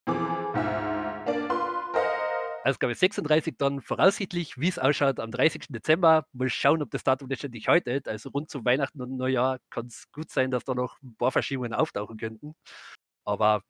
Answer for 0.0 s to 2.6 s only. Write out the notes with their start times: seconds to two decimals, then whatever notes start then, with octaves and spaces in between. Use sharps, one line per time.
0.07 F2 E3 G#4 D6
0.54 D2 G#2 F4 E5
1.26 A#3 D4 D5
1.50 F4 B4 C6
1.94 A#4 C5 D#5 F5 F#5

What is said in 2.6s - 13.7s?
Ausgabe 36 dann voraussichtlich, wie es ausschaut, am 30. Dezember. Mal schauen, ob das Datum letztendlich haltet. Also rund zu Weihnachten und Neujahr kann es gut sein, dass da noch ein paar Verschiebungen auftauchen könnten. Aber